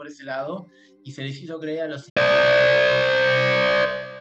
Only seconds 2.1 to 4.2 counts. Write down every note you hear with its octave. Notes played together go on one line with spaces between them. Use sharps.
C5 D5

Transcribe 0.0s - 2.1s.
por ese lado y se les hizo creer a los